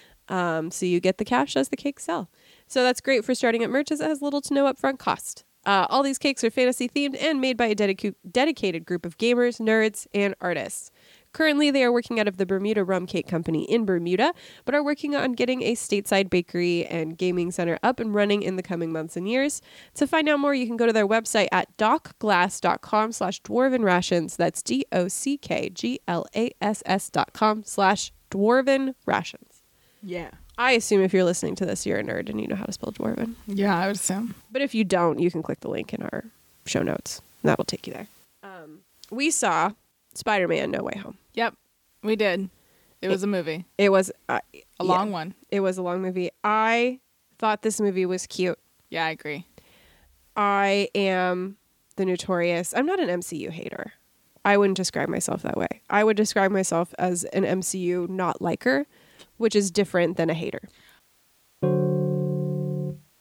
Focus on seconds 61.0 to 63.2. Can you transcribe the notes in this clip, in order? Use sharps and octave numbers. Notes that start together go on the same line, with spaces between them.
D3 F#3 F#4 C5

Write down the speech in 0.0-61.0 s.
Um, so you get the cash as the cakes sell. So that's great for starting at merch as it has little to no upfront cost. Uh, all these cakes are fantasy themed and made by a dedicu- dedicated group of gamers, nerds, and artists. Currently, they are working out of the Bermuda Rum Cake Company in Bermuda, but are working on getting a stateside bakery and gaming center up and running in the coming months and years. To find out more, you can go to their website at dockglass.com slash dwarven rations. That's D-O-C-K-G-L-A-S-S dot com slash dwarven rations. Yeah. I assume if you're listening to this, you're a nerd and you know how to spell dwarven. Yeah, I would assume. But if you don't, you can click the link in our show notes. and That'll take you there. Um, we saw Spider Man No Way Home. Yep, we did. It was a movie, It was uh, a long one. It was a long movie. I thought this movie was cute. Yeah, I agree. I am the notorious. I'm not an MCU hater. I wouldn't describe myself that way. I would describe myself as an MCU not liker, which is different than a hater.